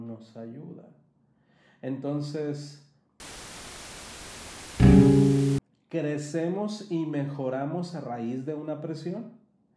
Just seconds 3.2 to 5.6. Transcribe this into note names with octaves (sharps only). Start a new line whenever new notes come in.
C#3 G3